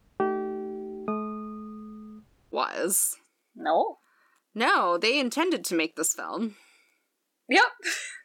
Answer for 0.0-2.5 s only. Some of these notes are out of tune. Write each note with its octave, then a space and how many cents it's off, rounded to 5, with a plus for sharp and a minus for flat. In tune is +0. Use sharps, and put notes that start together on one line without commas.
A3 +0 D#4 +0 G4 -30
A3 -45 D#6 -15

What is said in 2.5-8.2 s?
was. No. No, they intended to make this film. Yep.